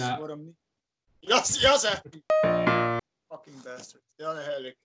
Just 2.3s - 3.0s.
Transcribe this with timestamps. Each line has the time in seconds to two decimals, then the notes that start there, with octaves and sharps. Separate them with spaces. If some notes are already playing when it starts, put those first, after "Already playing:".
Already playing: D#5
2.43 A#1
2.67 A#2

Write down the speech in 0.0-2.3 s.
Ja. waarom niet? Ja, ja zeg.